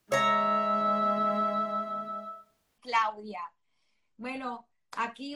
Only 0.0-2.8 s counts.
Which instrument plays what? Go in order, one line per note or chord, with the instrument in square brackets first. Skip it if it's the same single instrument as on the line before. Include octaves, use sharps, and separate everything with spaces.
[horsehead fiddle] G#3 [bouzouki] C#5 A#5 [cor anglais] E5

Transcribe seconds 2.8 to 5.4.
Claudia. Bueno, aquí